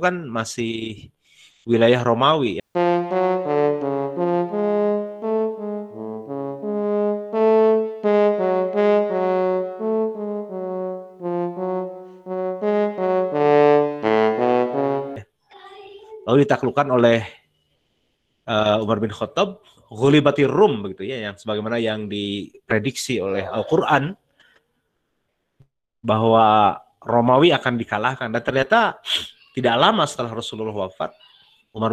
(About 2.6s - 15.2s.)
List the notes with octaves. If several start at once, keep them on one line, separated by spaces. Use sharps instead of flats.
F3
F#3
D3
C#3
F3
G#3
A3
G#3
A2
C#3
G#3
A3
G#3
F#3
G#3
F#3
A3
G#3
F#3
F3
F#3
F#3
G#3
F#3
D3
A2
B2
C#3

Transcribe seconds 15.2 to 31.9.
ya. Lalu ditaklukkan oleh uh, Umar bin Khattab, Ghulibatir Rum begitu ya, yang sebagaimana yang diprediksi oleh Al-Qur'an bahwa Romawi akan dikalahkan dan ternyata tidak lama setelah Rasulullah wafat Umar